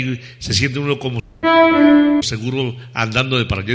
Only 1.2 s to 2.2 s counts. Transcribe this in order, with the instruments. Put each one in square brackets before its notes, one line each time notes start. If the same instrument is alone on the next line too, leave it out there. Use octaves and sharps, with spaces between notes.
[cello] E4
D4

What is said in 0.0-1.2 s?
y se siente uno como